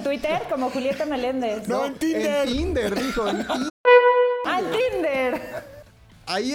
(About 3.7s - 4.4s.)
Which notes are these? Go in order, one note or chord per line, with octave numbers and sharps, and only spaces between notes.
B4